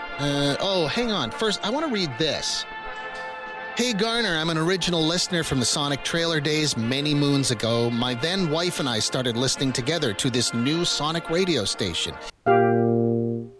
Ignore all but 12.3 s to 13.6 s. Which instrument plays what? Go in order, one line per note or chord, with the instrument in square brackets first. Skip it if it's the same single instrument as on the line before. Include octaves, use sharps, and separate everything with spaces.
[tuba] A#2 [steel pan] G4 F5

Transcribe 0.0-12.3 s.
Uh, oh, hang on. First, I want to read this. Hey Garner, I'm an original listener from the Sonic trailer days many moons ago. My then wife and I started listening together to this new Sonic radio station.